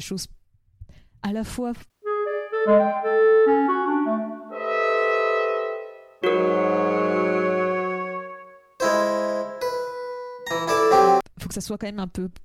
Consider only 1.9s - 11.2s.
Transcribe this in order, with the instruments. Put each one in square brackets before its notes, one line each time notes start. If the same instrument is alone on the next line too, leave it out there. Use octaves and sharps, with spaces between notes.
[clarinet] G#4
D5
A4
G#3
G5
A4
C#4
F#4
D4
A3
[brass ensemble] G4 A4 B4 C5 D#5 E5
[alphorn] G#2 [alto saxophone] F#3 [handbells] F#4 A#4 [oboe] C#5
[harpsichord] G#3 E4 C5
B4
E3 A#5
E4 A4 D5 A5
F#3 C4 G4